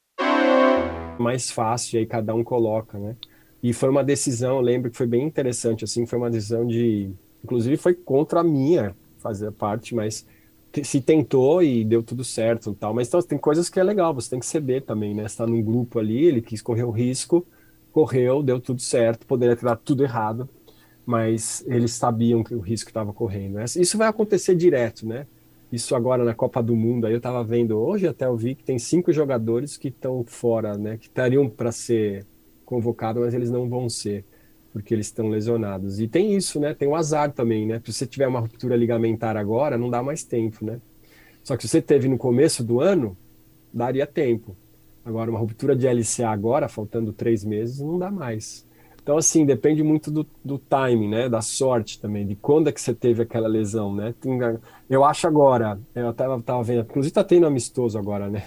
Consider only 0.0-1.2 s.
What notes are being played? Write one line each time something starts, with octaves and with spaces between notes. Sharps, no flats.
C4 D4 E4 F#4 C5 C#5
E2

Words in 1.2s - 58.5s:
mais fácil e aí cada um coloca, né? E foi uma decisão, lembro que foi bem interessante, assim, foi uma decisão de, inclusive foi contra a minha fazer parte, mas se tentou e deu tudo certo tal. Mas então, tem coisas que é legal, você tem que ceder também, né? Você tá num grupo ali, ele quis correr o risco, correu, deu tudo certo, poderia ter dado tudo errado, mas eles sabiam que o risco estava correndo. Isso vai acontecer direto, né? Isso agora na Copa do Mundo, aí eu estava vendo hoje até eu vi que tem cinco jogadores que estão fora, né? Que estariam para ser convocados, mas eles não vão ser, porque eles estão lesionados. E tem isso, né? Tem o azar também, né? Se você tiver uma ruptura ligamentar agora, não dá mais tempo, né? Só que se você teve no começo do ano, daria tempo. Agora, uma ruptura de LCA agora, faltando três meses, não dá mais. Então, assim, depende muito do, do né? Da sorte também, de quando é que você teve aquela lesão, né? Eu acho agora, eu tava, vendo, inclusive tá tendo amistoso agora, né?